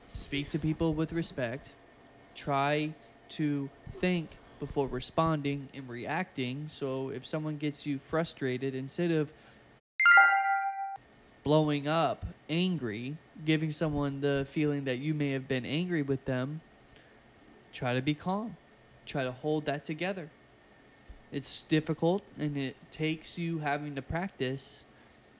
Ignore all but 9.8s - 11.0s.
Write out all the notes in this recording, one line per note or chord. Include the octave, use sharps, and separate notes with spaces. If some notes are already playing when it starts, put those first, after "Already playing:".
C7
F6
B6
G5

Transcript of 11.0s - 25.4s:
blowing up angry, giving someone the feeling that you may have been angry with them, try to be calm try to hold that together. It's difficult and it takes you having to practice,